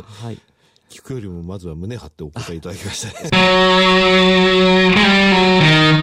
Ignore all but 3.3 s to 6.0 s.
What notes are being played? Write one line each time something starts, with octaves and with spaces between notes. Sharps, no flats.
F#3
G#3
G3
F#3
D#3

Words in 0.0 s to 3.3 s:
はい。聞くよりもまずは胸張ってお答えいただきましたね。